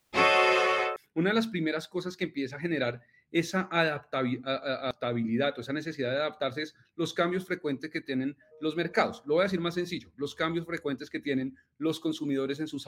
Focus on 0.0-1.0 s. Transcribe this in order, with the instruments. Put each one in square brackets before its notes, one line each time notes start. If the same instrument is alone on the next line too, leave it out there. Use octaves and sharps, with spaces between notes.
[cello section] F#4 A4 C5 C#5 D#5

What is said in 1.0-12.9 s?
una de las primeras cosas que empieza a generar esa adaptabilidad o esa necesidad de adaptarse es los cambios frecuentes que tienen los mercados. Lo voy a decir más sencillo, los cambios frecuentes que tienen los consumidores en sus